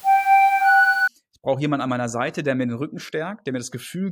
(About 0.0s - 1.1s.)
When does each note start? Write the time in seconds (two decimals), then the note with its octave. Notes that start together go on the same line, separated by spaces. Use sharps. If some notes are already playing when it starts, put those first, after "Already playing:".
0.05 G5
0.62 F#6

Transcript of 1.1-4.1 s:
Ich brauche jemanden an meiner Seite, der mir den Rücken stärkt, der mir das Gefühl